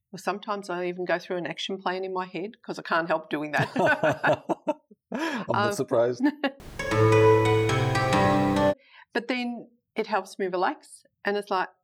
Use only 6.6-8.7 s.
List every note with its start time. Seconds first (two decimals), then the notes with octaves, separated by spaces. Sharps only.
6.79 C#5
6.91 A2
7.12 B4
7.45 F#5
7.69 C3
7.95 G4
8.13 G2
8.56 D4